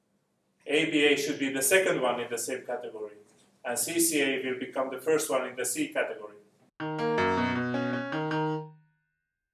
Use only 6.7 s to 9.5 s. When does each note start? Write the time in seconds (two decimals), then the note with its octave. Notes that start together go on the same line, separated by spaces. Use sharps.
6.80 D#3
6.99 A#3
7.18 F#2
7.37 B2
7.55 B2
7.74 C#4
7.93 C#4
8.12 D#3
8.31 D#3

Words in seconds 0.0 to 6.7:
ABA should be the second one in the same category. And CCA will become the first one in the C category.